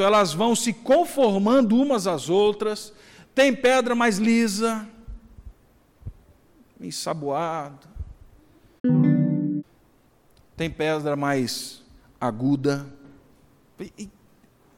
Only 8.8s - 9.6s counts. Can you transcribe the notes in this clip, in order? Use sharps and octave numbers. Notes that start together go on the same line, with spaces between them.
D3 D#3 F#3 B3 D4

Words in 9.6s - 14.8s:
Tem pedra mais aguda. E,